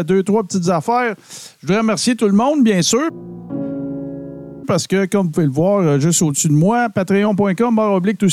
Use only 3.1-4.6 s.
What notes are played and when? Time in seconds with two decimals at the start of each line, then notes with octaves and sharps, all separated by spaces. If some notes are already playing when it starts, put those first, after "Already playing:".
Already playing: A#1 A#2 B3
3.50 D2 C#3 E3 C#4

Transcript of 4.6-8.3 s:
parce que, comme vous pouvez le voir euh, juste au-dessus de moi, patreon.com, oblique, tout